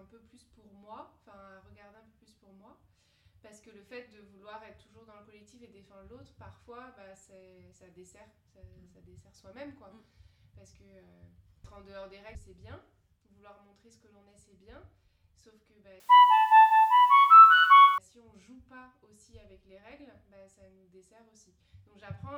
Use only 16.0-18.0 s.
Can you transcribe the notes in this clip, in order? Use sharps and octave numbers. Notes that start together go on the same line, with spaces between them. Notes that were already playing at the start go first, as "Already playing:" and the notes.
B5
A5
A5
A5
B5
C#6
E6
F#6
C#6